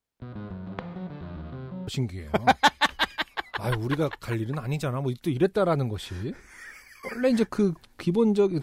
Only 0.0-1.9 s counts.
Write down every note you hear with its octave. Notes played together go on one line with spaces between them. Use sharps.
B2
G#2
F#2
G2
F3
F#3
D3
F2
D#2
C3
F#3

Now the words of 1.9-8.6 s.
신기해요. 아, 우리가 갈 일은 아니잖아. 뭐또 이랬다라는 것이 원래 이제 그 기본적인